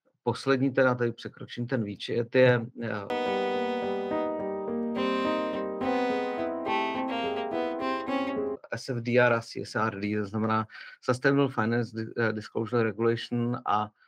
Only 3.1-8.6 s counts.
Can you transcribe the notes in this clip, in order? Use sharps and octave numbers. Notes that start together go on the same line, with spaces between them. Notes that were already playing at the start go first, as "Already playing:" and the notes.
Already playing: G3 A#3 B3 D#4
G3
A#3
G3
D#4
G3
A#3
G3 C4
D#4
G3
B3 C4
G#3
E4
A3 G4
C4
A#3
G#3
B3 E4
C4 G4
C4 C#4
G#3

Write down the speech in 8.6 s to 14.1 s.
SFDR a CSRD, to znamená Sustainable Finance eh, Disclosure Regulation a,